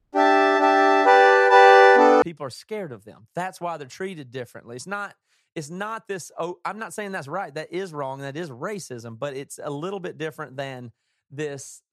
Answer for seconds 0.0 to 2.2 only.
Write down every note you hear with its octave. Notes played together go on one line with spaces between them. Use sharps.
D4 G4 E5 A5
D4 G4 E5 A5
G4 B4 D5 A5
G4 B4 D5 A5
B3 D4 A4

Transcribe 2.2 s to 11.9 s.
people are scared of them. That's why they're treated differently. It's not. It's not this. Oh, I'm not saying that's right. That is wrong. That is racism. But it's a little bit different than this